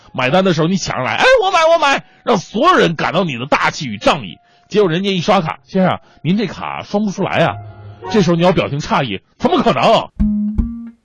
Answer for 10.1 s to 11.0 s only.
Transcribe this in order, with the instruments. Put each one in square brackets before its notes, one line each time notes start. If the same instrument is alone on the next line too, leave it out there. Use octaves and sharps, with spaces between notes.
[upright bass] G#3
A#3